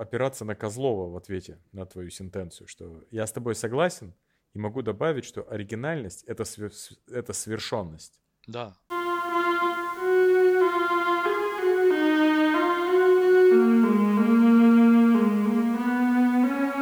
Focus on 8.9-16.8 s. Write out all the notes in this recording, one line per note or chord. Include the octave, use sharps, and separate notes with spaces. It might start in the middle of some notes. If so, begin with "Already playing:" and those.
Already playing: F4
F4
F#4
F4
G#4
F#4
D#4
F4
F#4
F#4
A#3
G#3
A#3
G#3
A#3
B3
C#4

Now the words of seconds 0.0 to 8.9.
опираться на Козлова в ответе на твою сентенцию, что я с тобой согласен и могу добавить, что оригинальность это, свер... это совершенность. Да,